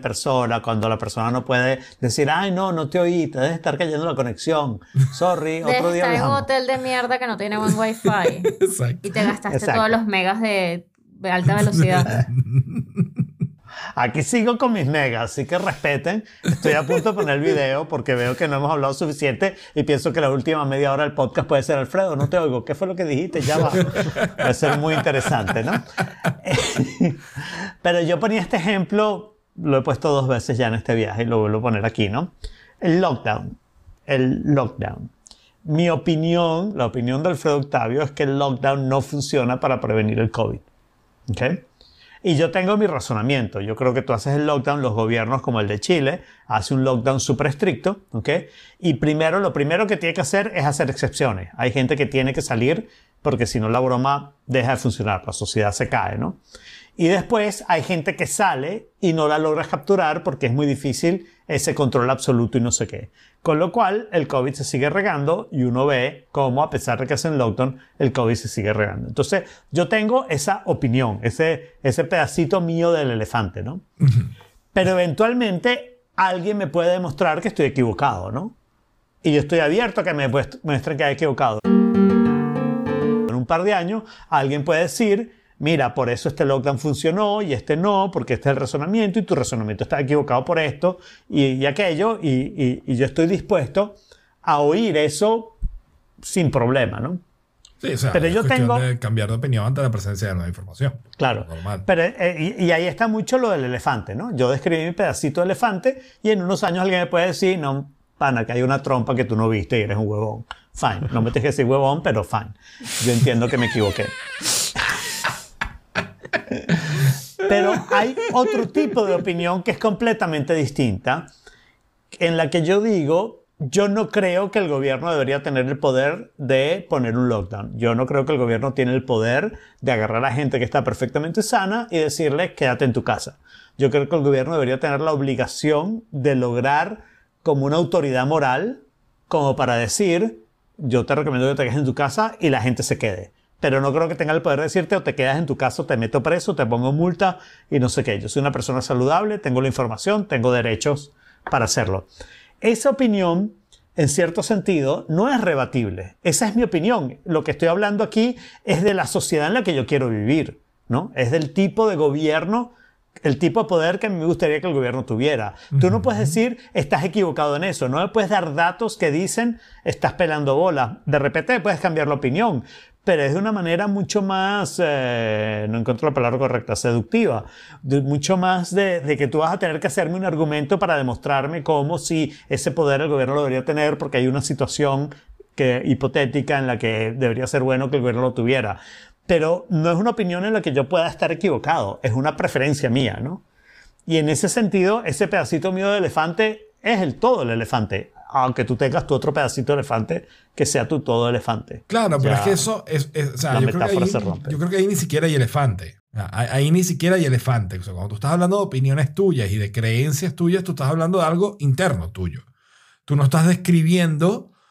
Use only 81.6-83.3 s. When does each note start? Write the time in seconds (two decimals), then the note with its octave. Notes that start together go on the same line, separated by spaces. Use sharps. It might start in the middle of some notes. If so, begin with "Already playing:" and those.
81.64 G3 A#3
81.94 G3
82.10 A#3
82.25 D3
82.55 A#3 C4
82.86 D3 C4
83.01 A#3 D4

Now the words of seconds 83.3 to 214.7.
En un par de años alguien puede decir, mira, por eso este lockdown funcionó y este no, porque este es el razonamiento y tu razonamiento está equivocado por esto y, aquello, y, yo estoy dispuesto a oír eso sin problema, ¿no? Sí, o sea, pero yo tengo de cambiar de opinión ante la presencia de nueva información. Claro. Normal. Pero, eh, y, ahí está mucho lo del elefante, ¿no? Yo describí mi pedacito de elefante y en unos años alguien me puede decir, no, pana, que hay una trompa que tú no viste y eres un huevón. Fine. No me tienes que decir huevón, pero fine. Yo entiendo que me equivoqué. Pero hay otro tipo de opinión que es completamente distinta, en la que yo digo, yo no creo que el gobierno debería tener el poder de poner un lockdown. Yo no creo que el gobierno tiene el poder de agarrar a gente que está perfectamente sana y decirle quédate en tu casa. Yo creo que el gobierno debería tener la obligación de lograr como una autoridad moral como para decir yo te recomiendo que te quedes en tu casa y la gente se quede pero no creo que tenga el poder de decirte o te quedas en tu casa, te meto preso, te pongo multa y no sé qué. Yo soy una persona saludable, tengo la información, tengo derechos para hacerlo. Esa opinión, en cierto sentido, no es rebatible. Esa es mi opinión. Lo que estoy hablando aquí es de la sociedad en la que yo quiero vivir, ¿no? Es del tipo de gobierno el tipo de poder que me gustaría que el gobierno tuviera. Tú no puedes decir, estás equivocado en eso, no me puedes dar datos que dicen, estás pelando bola. De repente puedes cambiar la opinión, pero es de una manera mucho más, eh, no encuentro la palabra correcta, seductiva, mucho más de, que tú vas a tener que hacerme un argumento para demostrarme cómo si ese poder el gobierno lo debería tener porque hay una situación que, hipotética en la que debería ser bueno que el gobierno lo tuviera. Pero no es una opinión en la que yo pueda estar equivocado, es una preferencia mía, ¿no? Y en ese sentido, ese pedacito mío de elefante es el todo el elefante aunque tú tengas tu otro pedacito de elefante, que sea tu todo elefante. Claro, pero es que eso es, o sea, yo, creo que ahí, yo creo que ahí ni siquiera hay elefante. Ahí, ni siquiera hay elefante. O sea, cuando tú estás hablando de opiniones tuyas y de creencias tuyas, tú estás hablando de algo interno tuyo. Tú no estás describiendo